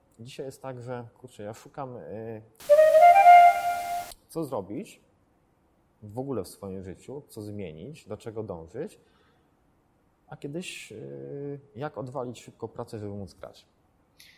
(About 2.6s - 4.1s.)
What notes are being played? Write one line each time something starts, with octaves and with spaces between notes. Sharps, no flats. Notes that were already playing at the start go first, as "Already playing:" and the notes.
D5
D#5
D#5
F5
G5
F5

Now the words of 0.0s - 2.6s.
dzisiaj jest tak, że kurczę, ja szukam, y,